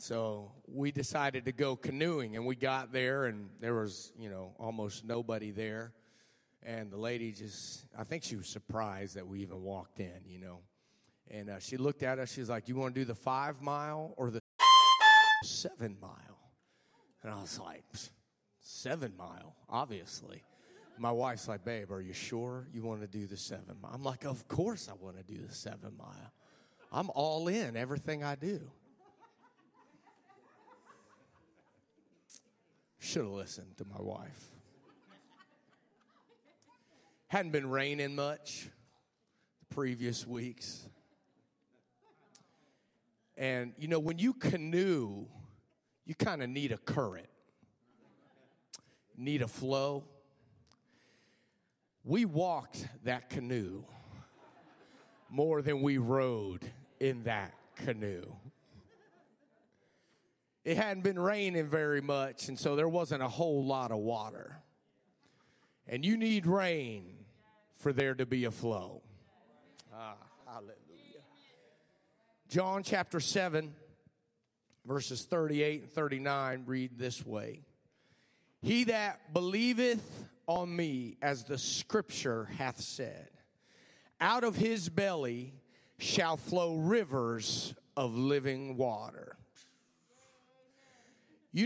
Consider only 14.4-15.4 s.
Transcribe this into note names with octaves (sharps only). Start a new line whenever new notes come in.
C6
A5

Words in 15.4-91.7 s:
seven mile? And I was like, Seven mile, obviously. My wife's like, Babe, are you sure you want to do the seven mile? I'm like, Of course I want to do the seven mile. I'm all in everything I do. Should have listened to my wife. Hadn't been raining much the previous weeks. And you know, when you canoe, you kind of need a current, need a flow. We walked that canoe more than we rode in that canoe it hadn't been raining very much, and so there wasn't a whole lot of water. And you need rain for there to be a flow. Ah, hallelujah. John chapter 7, verses 38 and 39 read this way He that believeth on me, as the scripture hath said, out of his belly shall flow rivers of living water. You